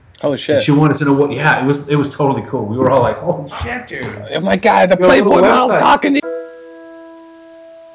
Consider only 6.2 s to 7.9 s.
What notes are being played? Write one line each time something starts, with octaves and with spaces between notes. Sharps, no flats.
E4 B4 F6